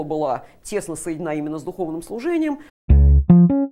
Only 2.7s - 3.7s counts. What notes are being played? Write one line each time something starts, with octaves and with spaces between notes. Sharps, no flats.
C#2
F3
C#4